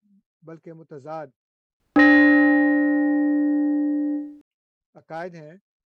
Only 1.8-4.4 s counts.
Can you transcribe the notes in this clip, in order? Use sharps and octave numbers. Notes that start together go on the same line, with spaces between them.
D4 C5 A#6